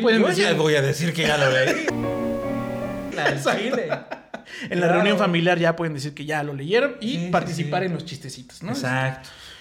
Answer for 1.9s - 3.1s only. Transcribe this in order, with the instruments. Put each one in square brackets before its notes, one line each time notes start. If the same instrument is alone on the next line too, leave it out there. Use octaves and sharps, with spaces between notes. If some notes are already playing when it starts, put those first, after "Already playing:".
Already playing: [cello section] A#2 A#3 D4 F#4
[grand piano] C#5
C#5
[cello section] B2 G3 A#3 C#4 [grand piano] C#5
[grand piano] D5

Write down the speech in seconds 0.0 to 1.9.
pueden Yo decir. ya voy a decir que ya lo leí.